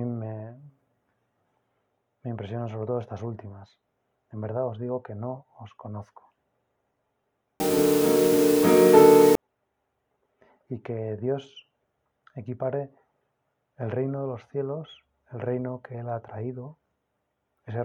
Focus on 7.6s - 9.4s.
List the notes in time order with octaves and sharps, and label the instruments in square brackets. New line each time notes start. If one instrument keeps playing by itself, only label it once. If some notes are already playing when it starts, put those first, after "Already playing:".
Already playing: [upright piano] D3 F#3 A#3 D#4 G5
D3
F#3 A#3 D#4
D3
F#3 A#3 D#4
D3 A4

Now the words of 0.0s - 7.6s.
me, Me impresionan sobre todo estas últimas. En verdad os digo que no os conozco.